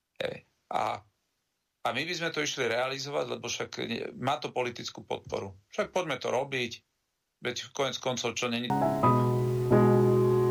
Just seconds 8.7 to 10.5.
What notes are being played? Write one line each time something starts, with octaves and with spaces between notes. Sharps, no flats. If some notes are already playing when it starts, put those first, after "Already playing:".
Already playing: C#3 G#3 F#5 A#5
E5 G#5
B2 G#3 B5 D#6
B2 G#3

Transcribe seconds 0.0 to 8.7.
A, a my by sme to išli realizovať, lebo však má to politickú podporu. Však poďme to robiť, veď konec koncov, čo není